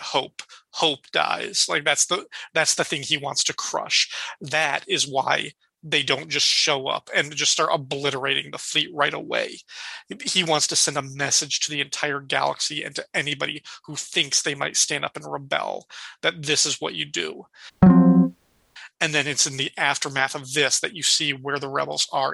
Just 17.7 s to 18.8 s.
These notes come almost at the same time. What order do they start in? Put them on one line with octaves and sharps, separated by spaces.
F#3 F3 C4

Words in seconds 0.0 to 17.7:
hope." Hope dies. Like that's the that's the thing he wants to crush. That is why they don't just show up and just start obliterating the fleet right away. He wants to send a message to the entire galaxy and to anybody who thinks they might stand up and rebel that this is what you do.